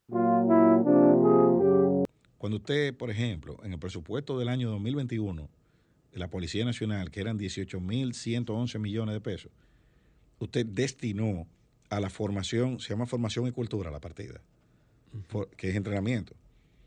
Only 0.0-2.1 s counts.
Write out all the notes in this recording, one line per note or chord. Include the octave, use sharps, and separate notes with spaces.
A#2 F#3 A#3 F4
E4
C3 F3 A#3 D4
G#4
F#2 C#3 F#3 G4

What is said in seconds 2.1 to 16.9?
Cuando usted, por ejemplo, en el presupuesto del año 2021 de la Policía Nacional, que eran 18.111 millones de pesos, usted destinó a la formación, se llama formación y cultura la partida, que es entrenamiento,